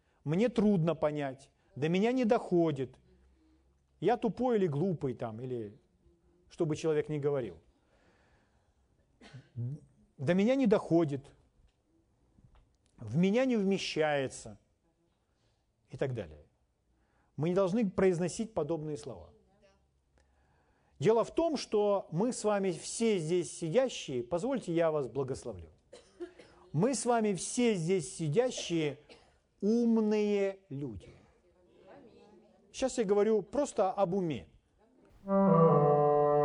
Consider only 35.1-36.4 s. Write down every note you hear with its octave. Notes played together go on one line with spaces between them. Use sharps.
G3
E3
D3